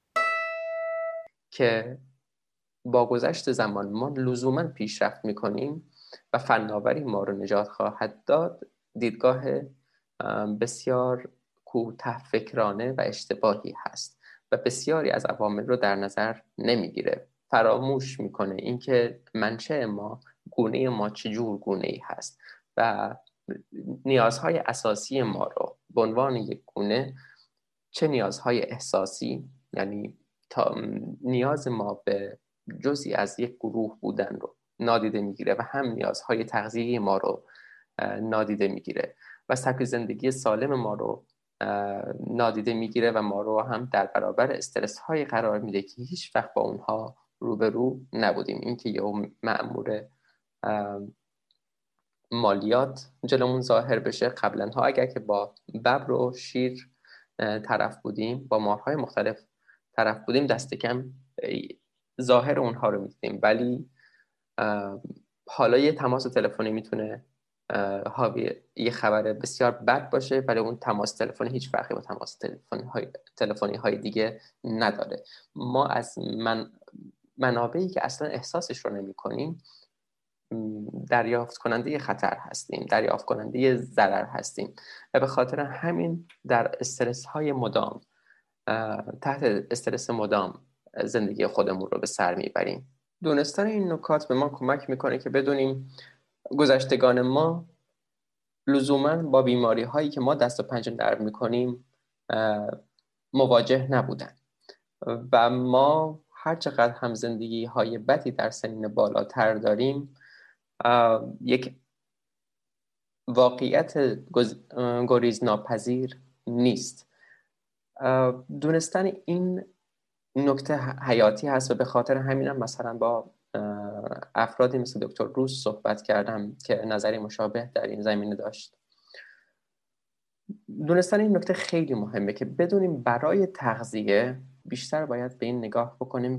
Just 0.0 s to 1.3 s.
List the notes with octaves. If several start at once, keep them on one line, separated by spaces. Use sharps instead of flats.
E5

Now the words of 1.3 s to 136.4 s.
که با گذشت زمان ما لزوما پیشرفت می‌کنیم و فناوری ما رو نجات خواهد داد دیدگاه بسیار کوته فکرانه و اشتباهی هست و بسیاری از عوامل رو در نظر نمی‌گیره. فراموش می‌کنه اینکه منشه ما گونه ما چجور گونه ای هست و نیازهای اساسی ما رو به عنوان یک گونه چه نیازهای احساسی یعنی تا نیاز ما به جزی از یک گروه بودن رو نادیده می‌گیره و هم نیازهای تغذیه ما رو نادیده می‌گیره و سبک زندگی سالم ما رو نادیده می‌گیره و ما رو هم در برابر استرس های قرار میده که هیچ وقت با اونها روبرو نبودیم. اینکه یه معمور مالیات جلومون ظاهر بشه. قبلا ها اگر که با ببر و شیر طرف بودیم با مارهای مختلف طرف بودیم دست کم ظاهر اونها رو می‌دیدیم. ولی حالا یه تماس تلفنی می‌تونه حاوی یه خبر بسیار بد باشه ولی اون تماس تلفنی هیچ فرقی با تماس های, تلفنی های دیگه نداره. ما از من منابعی که اصلا احساسش رو نمی کنیم دریافت کننده خطر هستیم دریافت کننده ضرر هستیم. و به خاطر همین در استرس های مدام تحت استرس مدام زندگی خودمون رو به سر می‌بریم. دونستن این نکات به ما کمک می‌کنه که بدونیم گذشتگان ما لزوما با بیماری هایی که ما دست و پنجه نرم می‌کنیم مواجه نبودن. و ما هر چقدر هم زندگی های بدی در سنین بالاتر داریم یک واقعیت گریز ناپذیر نیست. دونستن این نکته حیاتی هست و به خاطر همینم مثلا با افرادی مثل دکتر روز صحبت کردم که نظری مشابه در این زمینه داشت. دونستن این نکته خیلی مهمه که بدونیم برای تغذیه بیشتر باید به این نگاه بکنیم